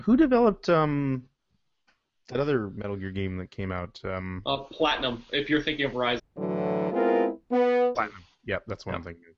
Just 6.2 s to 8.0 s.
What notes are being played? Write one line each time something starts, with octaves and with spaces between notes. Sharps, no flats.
A2 D3 E3 F#3
G#3 B3 C4 E4 F4 A#4
B3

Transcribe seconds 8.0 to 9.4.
Platinum. Yep, that's what I'm Yep. thinking. of.